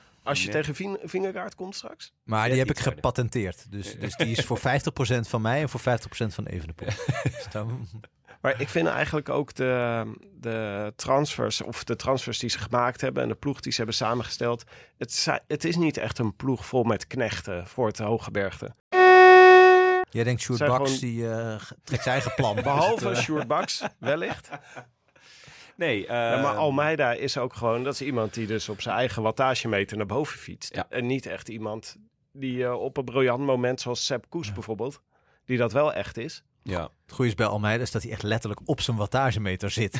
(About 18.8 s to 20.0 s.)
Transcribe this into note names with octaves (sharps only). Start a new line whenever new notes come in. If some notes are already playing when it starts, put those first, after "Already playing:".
F#4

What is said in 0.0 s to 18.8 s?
Als je tegen Ving- Vingegaard komt straks. Maar die heb ik gepatenteerd. Dus, dus die is voor 50% van mij en voor 50% van Evenepoel. Dus dan- Maar ik vind eigenlijk ook de, de transfers, of de transfers die ze gemaakt hebben en de ploeg die ze hebben samengesteld. Het, het is niet echt een ploeg vol met knechten voor het Hooggebergte.